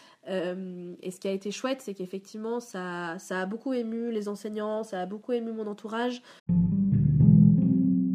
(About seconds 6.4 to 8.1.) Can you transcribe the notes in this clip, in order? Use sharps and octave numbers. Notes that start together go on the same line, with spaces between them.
G#1 F3
G3
D1 A#2 D3
B2 E3 F#3 G#3
F#3 C4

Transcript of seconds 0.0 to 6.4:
Euh, et ce qui a été chouette, c'est qu'effectivement, ça, ça a beaucoup ému les enseignants, ça a beaucoup ému mon entourage.